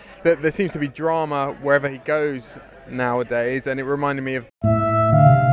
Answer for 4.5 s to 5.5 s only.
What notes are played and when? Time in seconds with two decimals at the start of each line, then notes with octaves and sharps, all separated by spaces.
4.64 A2 E5
5.12 D3 F5
5.26 C3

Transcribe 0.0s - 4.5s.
there, there, seems to be drama wherever he goes nowadays, and it reminded me of